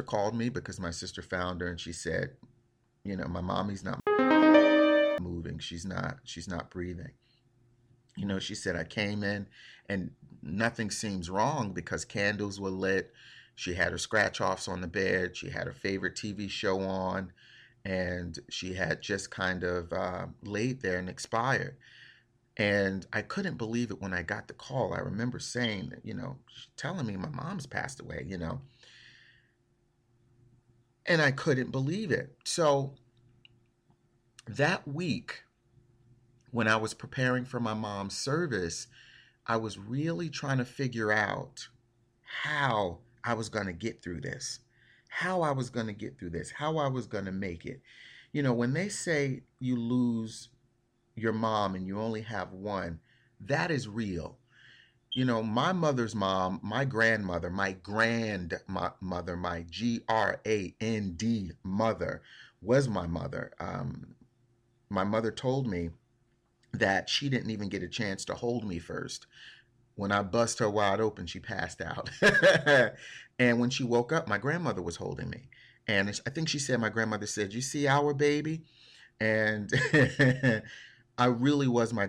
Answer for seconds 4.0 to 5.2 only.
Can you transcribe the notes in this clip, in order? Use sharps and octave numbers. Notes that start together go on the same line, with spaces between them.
G#4
C4
D#4
D#4
D5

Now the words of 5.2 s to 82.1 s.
moving. She's not, she's not breathing. You know, she said, I came in and nothing seems wrong because candles were lit. She had her scratch offs on the bed. She had her favorite TV show on and she had just kind of uh, laid there and expired. And I couldn't believe it when I got the call. I remember saying, you know, telling me my mom's passed away, you know. And I couldn't believe it. So that week, when I was preparing for my mom's service, I was really trying to figure out how I was going to get through this how I was going to get through this, how I was going to make it. You know, when they say you lose your mom and you only have one, that is real. You know, my mother's mom, my grandmother, my grandmother, my G R A N D mother was my mother. Um, my mother told me that she didn't even get a chance to hold me first when I bust her wide open, she passed out. and when she woke up, my grandmother was holding me. And I think she said, my grandmother said, You see our baby? And I really was my